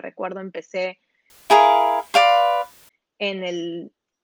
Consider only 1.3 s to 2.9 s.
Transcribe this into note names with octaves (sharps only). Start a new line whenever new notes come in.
E4 G#4 A#4 F5
B4 D5 F5 C6